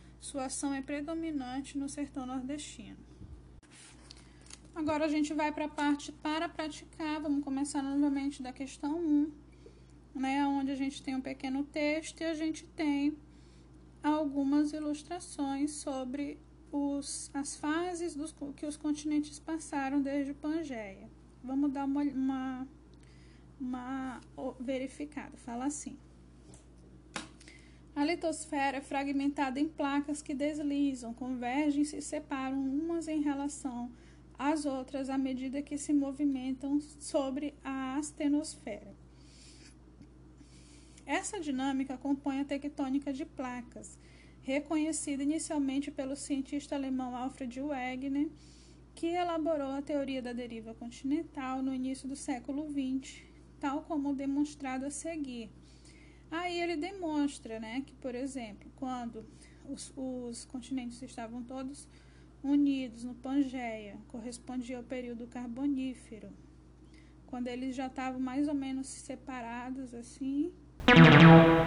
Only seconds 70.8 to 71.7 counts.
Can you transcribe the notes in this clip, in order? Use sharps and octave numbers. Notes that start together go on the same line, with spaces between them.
B3
E3
D#3
D3
E3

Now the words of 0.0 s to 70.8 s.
sua ação é predominante no sertão nordestino. Agora a gente vai para a parte para praticar. Vamos começar novamente da questão 1, né, onde a gente tem um pequeno texto e a gente tem algumas ilustrações sobre os, as fases dos, que os continentes passaram desde Pangeia. Vamos dar uma, uma, uma verificada. Fala assim. A litosfera é fragmentada em placas que deslizam, convergem e se separam umas em relação às outras à medida que se movimentam sobre a astenosfera. Essa dinâmica compõe a tectônica de placas, reconhecida inicialmente pelo cientista alemão Alfred Wegener, que elaborou a teoria da deriva continental no início do século XX, tal como demonstrado a seguir. Aí ele demonstra né, que, por exemplo, quando os, os continentes estavam todos unidos no Pangeia, correspondia ao período carbonífero, quando eles já estavam mais ou menos separados assim,